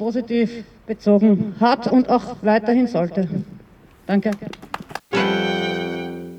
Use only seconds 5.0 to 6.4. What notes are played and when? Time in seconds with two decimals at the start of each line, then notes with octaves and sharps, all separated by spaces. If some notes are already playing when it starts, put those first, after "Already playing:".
5.13 F2 G3 C#4 A4 B4 F#5 G5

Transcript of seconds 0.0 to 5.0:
positiv bezogen hat und auch weiterhin sollte. Danke.